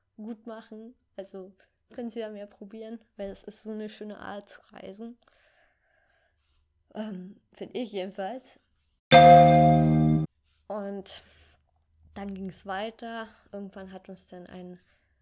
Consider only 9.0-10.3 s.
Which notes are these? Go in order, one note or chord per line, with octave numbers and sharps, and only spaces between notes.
D#2 C5 F5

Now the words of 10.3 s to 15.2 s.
Und dann ging es weiter. Irgendwann hat uns dann ein,